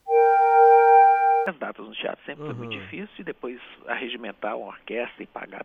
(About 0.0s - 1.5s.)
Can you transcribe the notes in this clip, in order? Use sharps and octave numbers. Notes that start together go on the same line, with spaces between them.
A#4 G5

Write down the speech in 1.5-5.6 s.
as datas no teatro sempre foi muito Aham. difícil e depois arregimentar uma orquestra e pagar